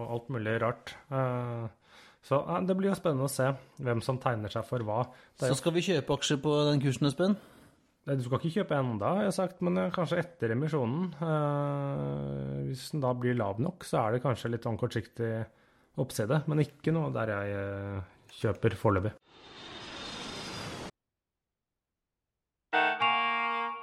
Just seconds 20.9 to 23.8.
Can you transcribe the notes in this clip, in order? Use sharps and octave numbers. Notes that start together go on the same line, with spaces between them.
D#3 A3 F#5
A#3 G#5 C#6 F7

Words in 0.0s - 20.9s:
alt mulig rart. Uh, så uh, det blir jo spennende å se hvem som tegner seg for hva. Så skal vi kjøpe aksjer på den kursen, Espen? Du skal ikke kjøpe enda, har jeg sagt, men kanskje etter emisjonen. Uh, hvis den da blir lav nok, så er det kanskje litt sånn kortsiktig oppside. Men ikke noe der jeg kjøper foreløpig.